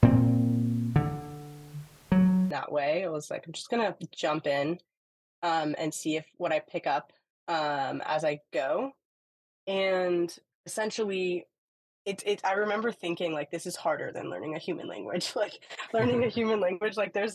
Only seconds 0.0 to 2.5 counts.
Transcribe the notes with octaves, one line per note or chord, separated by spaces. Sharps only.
A#2 C4
D3
F#3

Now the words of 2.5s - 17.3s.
that way. I was like, I'm just gonna jump in um, and see if what I pick up um, as I go. And essentially, it, it i remember thinking like this is harder than learning a human language like learning a human language like there's